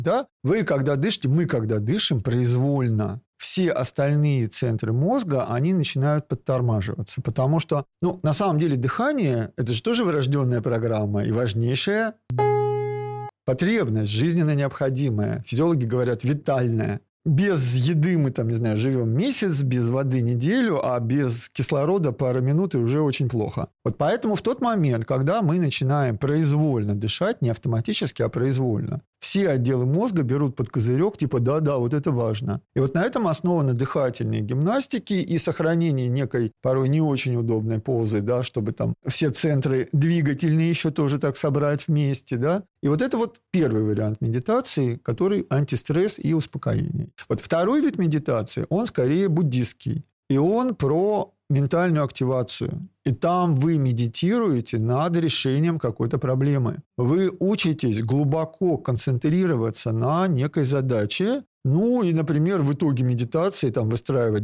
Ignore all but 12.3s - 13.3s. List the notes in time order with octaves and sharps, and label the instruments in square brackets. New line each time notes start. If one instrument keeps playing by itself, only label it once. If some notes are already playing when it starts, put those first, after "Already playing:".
Already playing: [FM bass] B2
[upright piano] G#4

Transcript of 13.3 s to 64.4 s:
потребность, жизненно необходимая. Физиологи говорят, витальная без еды мы там, не знаю, живем месяц, без воды неделю, а без кислорода пара минут и уже очень плохо. Вот поэтому в тот момент, когда мы начинаем произвольно дышать, не автоматически, а произвольно, все отделы мозга берут под козырек, типа, да-да, вот это важно. И вот на этом основаны дыхательные гимнастики и сохранение некой порой не очень удобной позы, да, чтобы там все центры двигательные еще тоже так собрать вместе, да. И вот это вот первый вариант медитации, который антистресс и успокоение. Вот второй вид медитации, он скорее буддистский. И он про ментальную активацию. И там вы медитируете над решением какой-то проблемы. Вы учитесь глубоко концентрироваться на некой задаче, ну, и, например, в итоге медитации там выстраивать